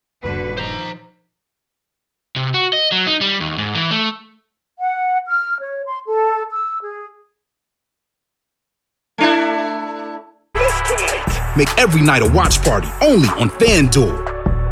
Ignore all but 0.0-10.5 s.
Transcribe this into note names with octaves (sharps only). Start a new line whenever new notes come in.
D#1 G2 D3 F#4 B4
D#3 F3 C5 A#5
C3
F#4
D#5
F#3
D#4
G3
D#2
G#2
E3
A3
F#5
F6
C#5
C6
A4
E6
G#4
A3 D4 E4